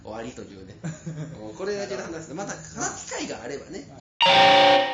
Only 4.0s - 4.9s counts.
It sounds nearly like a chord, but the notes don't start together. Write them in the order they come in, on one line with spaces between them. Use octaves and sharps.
A#5 C#5 G5 C5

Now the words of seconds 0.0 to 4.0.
終わりというね、もうこれだけの話で、また、機会があればねは、い。